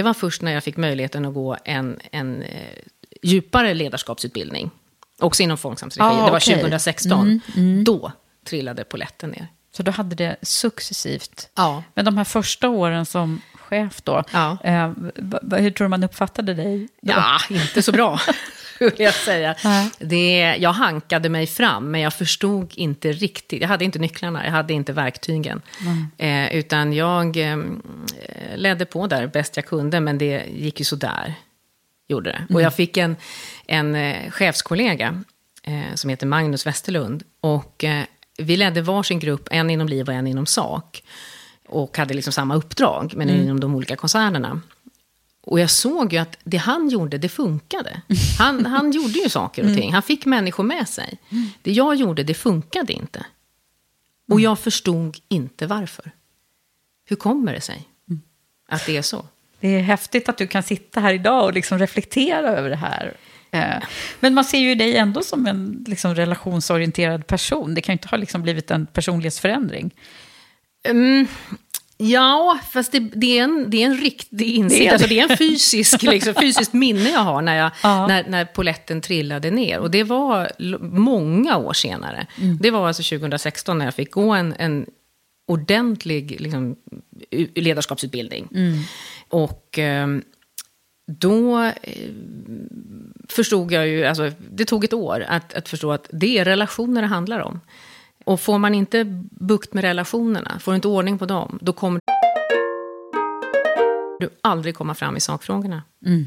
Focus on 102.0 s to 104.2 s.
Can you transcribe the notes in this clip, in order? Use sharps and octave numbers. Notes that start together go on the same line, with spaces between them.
G5
F5
D#5
F4 A#4 C#5
D#4 G#4
C5
C#5
D#5
D#4 G4 A#4 F5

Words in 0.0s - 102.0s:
var först när jag fick möjligheten att gå en, en eh, djupare ledarskapsutbildning. Också inom Folksams regi. Ah, det var okej. 2016. Då trillade poletten ner. Så då hade det successivt. Ja. Men de här första åren som chef då. Ja. Eh, hur tror du man uppfattade dig då? Ja, inte så bra, skulle jag säga. Nej. Det, jag hankade mig fram, men jag förstod inte riktigt. Jag hade inte nycklarna, jag hade inte verktygen. Eh, utan jag eh, ledde på där bäst jag kunde, men det gick ju sådär. Gjorde det. Och jag fick en, en eh, chefskollega eh, som heter Magnus Westerlund. Och eh, vi ledde varsin grupp, en inom liv och en inom sak. Och hade liksom samma uppdrag, men inom de olika koncernerna. Och jag såg ju att det han gjorde, det funkade. Han, han gjorde ju saker och ting. Han fick människor med sig. Det jag gjorde, det funkade inte. Och jag förstod inte varför. Hur kommer det sig att det är så? Det är häftigt att du kan sitta här idag och liksom reflektera över det här. Eh, Men man ser ju dig ändå som en liksom relationsorienterad person. Det kan ju inte ha liksom blivit en personlighetsförändring. Mm, ja, fast det, det, är en, det är en riktig insikt. Det är. Alltså det är en fysisk, liksom, fysiskt minne jag har när, jag, Ja. när, när poletten trillade ner. Och det var många år senare. Det var alltså 2016 när jag fick gå en, en ordentlig liksom, ledarskapsutbildning. Och ehm, då eh, förstod jag ju, alltså, det tog ett år att, att förstå att det är relationer det handlar om. Och får man inte bukt med relationerna, får du inte ordning på dem, då kommer